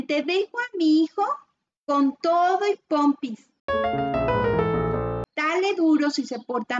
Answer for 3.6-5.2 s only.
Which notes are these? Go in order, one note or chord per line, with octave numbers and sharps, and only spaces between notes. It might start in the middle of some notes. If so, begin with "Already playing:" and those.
A3 C#5
F5
C#3
F5
A#1 E5
B4
G#2
A#4
E3
A4
A#1
A#1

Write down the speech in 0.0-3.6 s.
te dejo a mi hijo con todo y pompis,